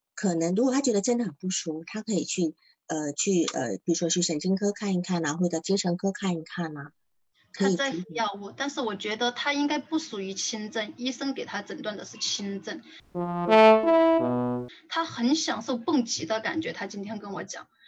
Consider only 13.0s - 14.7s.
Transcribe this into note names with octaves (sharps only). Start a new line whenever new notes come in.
F3
A3
E4
B2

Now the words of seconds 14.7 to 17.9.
他很享受蹦极的感觉，他今天跟我讲，